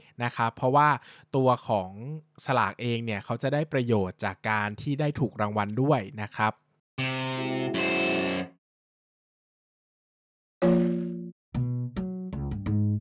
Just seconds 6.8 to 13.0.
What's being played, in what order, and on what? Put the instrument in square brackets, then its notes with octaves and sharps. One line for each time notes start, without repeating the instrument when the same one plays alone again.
[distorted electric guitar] C3
[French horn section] G#3 E4 F#4
[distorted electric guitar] F#2 C5
[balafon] F3 A#3 F4 C#5
[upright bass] B2
F#3
C#2
G2
G#2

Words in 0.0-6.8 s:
นะครับเพราะว่าตัวของสลากเองเนี่ยเขาจะได้ประโยชน์จากการที่ได้ถูกรางวัลด้วยนะครับ